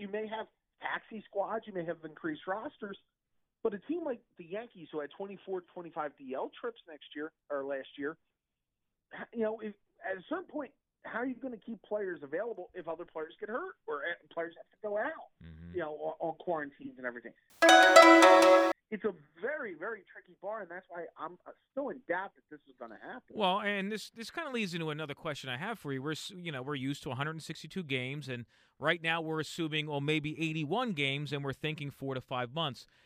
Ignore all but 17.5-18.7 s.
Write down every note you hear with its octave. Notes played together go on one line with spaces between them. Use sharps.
E4
F#5
F#3
E5
E4
F#3
F#3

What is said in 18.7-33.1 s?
It's a very very tricky bar and that's why i'm still in doubt that this is going to happen. Well and this this kind of leads into another question i have for you. We're you know we're used to 162 games and right now we're assuming well maybe 81 games and we're thinking 4 to 5 months.